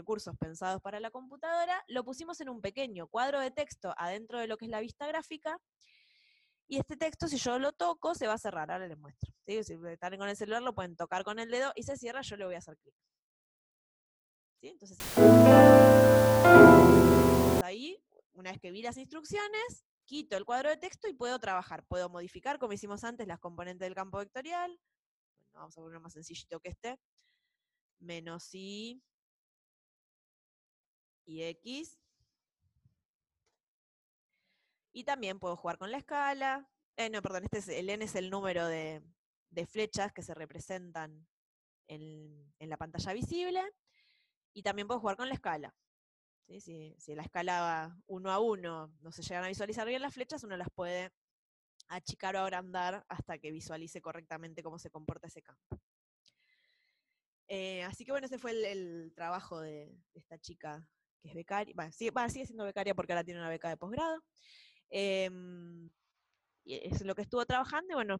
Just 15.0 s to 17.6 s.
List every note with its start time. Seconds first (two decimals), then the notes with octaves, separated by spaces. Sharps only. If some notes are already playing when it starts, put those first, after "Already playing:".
15.17 A2 G#3 B3 E4
15.46 C4
15.51 D4
16.44 F4
16.54 E1 E2 C3 F3 G#3 E4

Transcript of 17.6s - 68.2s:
ahí, una vez que vi las instrucciones, quito el cuadro de texto y puedo trabajar. Puedo modificar, como hicimos antes, las componentes del campo vectorial. vamos a poner más sencillito que este. Menos i y x. Y también puedo jugar con la escala. Eh, no, perdón, este es, el n es el número de, flechas que se representan en, en la pantalla visible. Y también puedo jugar con la escala. Si, si la escala uno a uno no se llegan a visualizar bien las flechas, uno las puede achicar o agrandar hasta que visualice correctamente cómo se comporta ese campo. Eh, así que bueno, ese fue el, trabajo de, esta chica que es becaria, sigue, siendo becaria porque ahora tiene una beca de posgrado. Y es lo que estuvo trabajando y bueno, nos